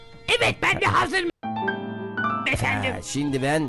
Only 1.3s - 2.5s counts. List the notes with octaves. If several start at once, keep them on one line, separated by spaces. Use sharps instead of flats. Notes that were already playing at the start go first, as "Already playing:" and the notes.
A2 G5
A5
G3
G6
A2
G3
A2 F#6
D6
E6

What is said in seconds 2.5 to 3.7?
efendim. Ha, şimdi ben